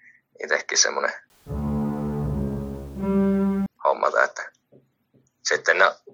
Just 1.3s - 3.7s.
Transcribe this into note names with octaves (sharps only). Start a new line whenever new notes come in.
D2
C#2
G3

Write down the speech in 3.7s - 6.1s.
hommata, että sitten no,